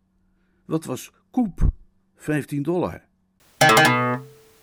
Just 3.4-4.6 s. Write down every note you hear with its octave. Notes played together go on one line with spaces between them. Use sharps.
D#3
A2
D#3
B2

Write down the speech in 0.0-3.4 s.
Wat was koep, 15 dollar.